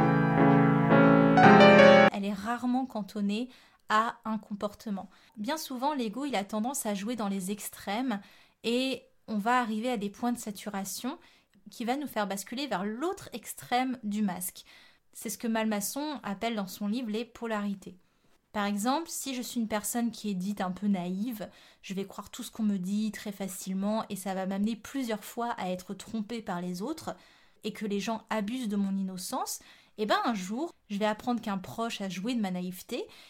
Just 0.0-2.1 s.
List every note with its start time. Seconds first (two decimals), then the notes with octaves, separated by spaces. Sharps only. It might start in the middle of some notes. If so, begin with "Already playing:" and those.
Already playing: C#3 E3 A3 G5
0.37 C#3 E3 A3
0.90 C3 E3 A3 C#4
1.37 F#5
1.43 C3 F3 G#3 G5
1.60 D5
1.79 C#5